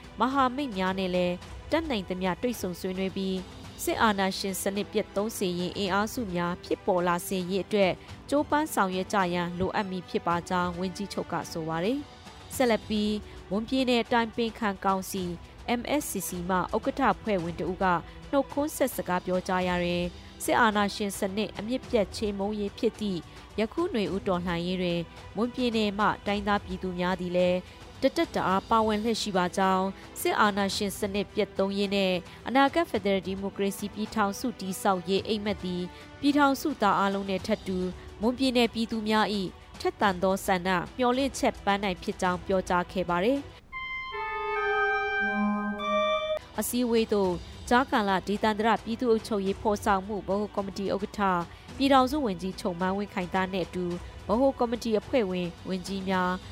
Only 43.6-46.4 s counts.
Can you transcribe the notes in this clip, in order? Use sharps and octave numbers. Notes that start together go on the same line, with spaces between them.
C6
G#4 A4
G5
G#3
D#5 D6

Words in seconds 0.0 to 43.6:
မဟာမိတ်များနဲ့လည်းတက်နိုင်သမျှတွေ့ဆုံဆွေးနွေးပြီးစစ်အာဏာရှင်စနစ်ပြတ်သုံးစေရင်အင်အားစုများဖြစ်ပေါ်လာစေရေးအတွက်ကြိုးပမ်းဆောင်ရွက်ကြရန်လိုအပ်မည်ဖြစ်ပါကြောင်းဝန်ကြီးချုပ်ကဆိုပါတယ်။ဆက်လက်ပြီးဝန်ပြည်နယ်တိုင်ပင်ခံကောင်စီ MSCC မှဥက္ကဋ္ဌဖွဲ့ဝင်တဦးက နှုတ်ခွန်းဆက်စကားပြောကြားရရင်စစ်အာဏာရှင်စနစ်အမြင့်ပြတ်ချေမုံရေးဖြစ်သည့်ယခုຫນွေဦးတော်လှန်ရေးတွင်မွန်ပြည်နယ်မှတိုင်းသားပြည်သူများသည်လည်းတတက်တအားပါဝင်လှည့်ရှိပါကြောင်းစစ်အာဏာရှင်စနစ်ပြတ်သုံးရေးနဲ့အနာဂတ်ဖက်ဒရယ်ဒီမိုကရေစီပြည်ထောင်စုတည်ဆောက်ရေးအိမ်မက်သည်ပြည်ထောင်စုသားအလုံးနဲ့ထပ်တူမွန်ပြည်နယ်ပြည်သူများ၏ထက်သန်သောဆန္ဒမျှော်လင့်ချက်ပန်းနိုင်ဖြစ်ကြောင်းပြောကြားခဲ့ပါတယ်။